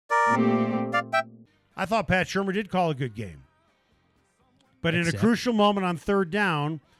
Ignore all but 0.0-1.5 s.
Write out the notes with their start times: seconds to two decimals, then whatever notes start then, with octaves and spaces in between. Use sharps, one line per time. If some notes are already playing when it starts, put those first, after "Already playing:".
0.10 A#4 D5
0.31 A#2 A3 C4 G4
0.93 D5 F5
1.13 E5 G5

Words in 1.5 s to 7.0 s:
I thought Pat Shurmur did call a good game. But in a crucial moment on third down,